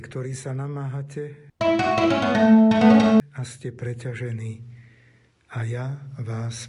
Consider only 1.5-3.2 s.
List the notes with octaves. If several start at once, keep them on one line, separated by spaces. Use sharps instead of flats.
E4
F#4
E4
C#4
B3
A3
A3
B3
C#4
A3